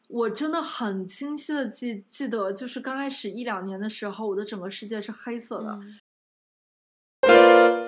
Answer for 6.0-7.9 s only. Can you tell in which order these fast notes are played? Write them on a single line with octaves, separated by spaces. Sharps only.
C5 A#3 F4 B4 D5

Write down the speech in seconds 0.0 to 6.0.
我真的很清晰的记记得，就是刚开始一两年的时候，我的整个世界是黑色的。